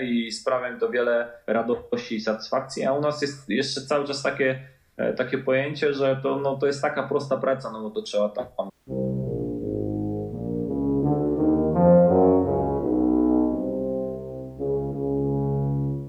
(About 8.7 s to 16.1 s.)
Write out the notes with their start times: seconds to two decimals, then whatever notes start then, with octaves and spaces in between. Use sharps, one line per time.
8.88 C2 C3
9.23 A#1 A#2
9.60 G#1 G#2
10.31 A#1 A#2
10.67 C#2 C#3
11.02 D2 D3
11.37 D#2 D#3
11.73 F2 F3
12.09 F#2 F#3
12.44 C#2 C#3
12.80 B1 B2
13.51 C2 C3
14.58 C#2 C#3
14.93 C#2 C#3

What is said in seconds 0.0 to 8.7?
i sprawia im to wiele radości i satysfakcji, a u nas jest jeszcze cały czas takie E, takie pojęcie, że to, no, to jest taka prosta praca, no bo to trzeba tam